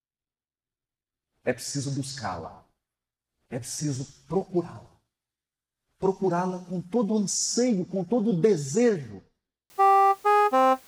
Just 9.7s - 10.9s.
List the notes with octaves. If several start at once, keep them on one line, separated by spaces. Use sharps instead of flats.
G4
G#4
C4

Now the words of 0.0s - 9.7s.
É preciso buscá-la. É preciso procurá-la. Procurá-la com todo o anseio, com todo o desejo.